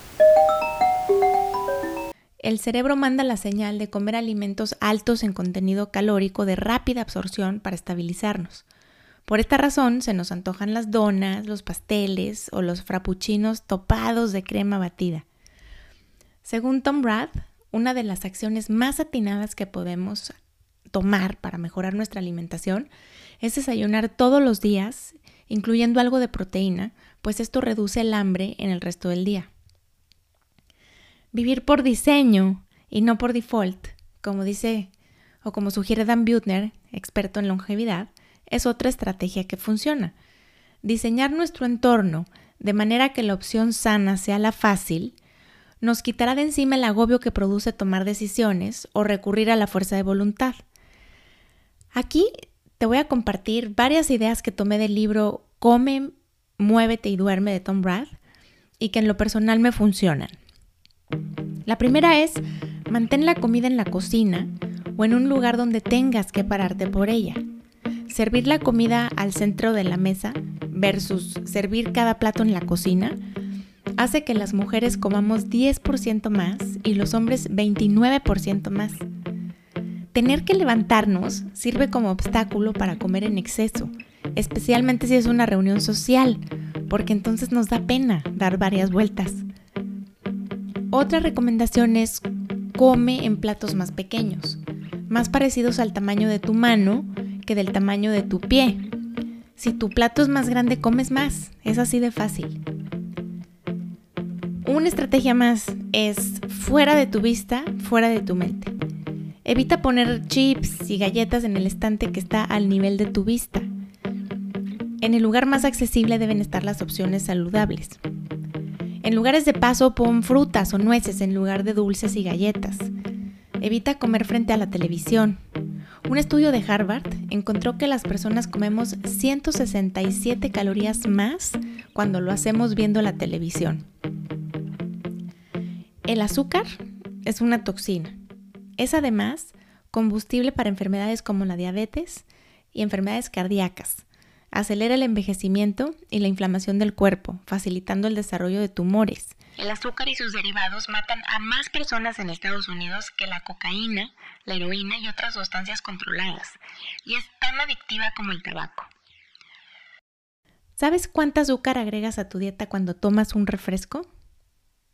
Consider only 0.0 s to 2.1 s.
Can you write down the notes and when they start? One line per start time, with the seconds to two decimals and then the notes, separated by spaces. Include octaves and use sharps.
0.20 D#5
0.36 G5
0.49 E6
0.62 A#5
0.81 F#5
1.09 G4
1.22 F#5
1.34 G5
1.54 B5
1.68 C#5
1.83 E4
1.97 A#5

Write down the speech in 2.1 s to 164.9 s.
el cerebro manda la señal de comer alimentos altos en contenido calórico de rápida absorción para estabilizarnos. Por esta razón se nos antojan las donas, los pasteles o los frappuccinos topados de crema batida. Según Tom Rath, una de las acciones más atinadas que podemos tomar para mejorar nuestra alimentación es desayunar todos los días, incluyendo algo de proteína, pues esto reduce el hambre en el resto del día. Vivir por diseño y no por default, como dice o como sugiere Dan Butner, experto en longevidad, es otra estrategia que funciona. Diseñar nuestro entorno de manera que la opción sana sea la fácil, nos quitará de encima el agobio que produce tomar decisiones o recurrir a la fuerza de voluntad. Aquí te voy a compartir varias ideas que tomé del libro Come, Muévete y Duerme de Tom Rath y que en lo personal me funcionan. La primera es, mantén la comida en la cocina o en un lugar donde tengas que pararte por ella. Servir la comida al centro de la mesa versus servir cada plato en la cocina hace que las mujeres comamos 10% más y los hombres 29% más. Tener que levantarnos sirve como obstáculo para comer en exceso, especialmente si es una reunión social, porque entonces nos da pena dar varias vueltas. Otra recomendación es come en platos más pequeños, más parecidos al tamaño de tu mano que del tamaño de tu pie. Si tu plato es más grande, comes más. Es así de fácil. Una estrategia más es fuera de tu vista, fuera de tu mente. Evita poner chips y galletas en el estante que está al nivel de tu vista. En el lugar más accesible deben estar las opciones saludables. En lugares de paso pon frutas o nueces en lugar de dulces y galletas. Evita comer frente a la televisión. Un estudio de Harvard encontró que las personas comemos 167 calorías más cuando lo hacemos viendo la televisión. El azúcar es una toxina. Es además combustible para enfermedades como la diabetes y enfermedades cardíacas acelera el envejecimiento y la inflamación del cuerpo, facilitando el desarrollo de tumores. El azúcar y sus derivados matan a más personas en Estados Unidos que la cocaína, la heroína y otras sustancias controladas, y es tan adictiva como el tabaco. ¿Sabes cuánta azúcar agregas a tu dieta cuando tomas un refresco?